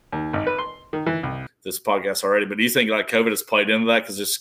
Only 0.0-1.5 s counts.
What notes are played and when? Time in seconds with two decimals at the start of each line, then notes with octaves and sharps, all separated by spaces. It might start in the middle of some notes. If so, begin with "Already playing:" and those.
0.12 D#2
0.33 G#1
0.47 B4
0.59 C6
0.93 D#3
1.06 E3
1.23 C2